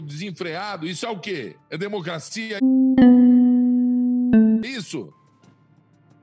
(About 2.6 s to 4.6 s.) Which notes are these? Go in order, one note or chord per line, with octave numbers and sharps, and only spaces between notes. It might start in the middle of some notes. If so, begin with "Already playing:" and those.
Already playing: C4
C4
B3
A3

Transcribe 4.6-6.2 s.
isso?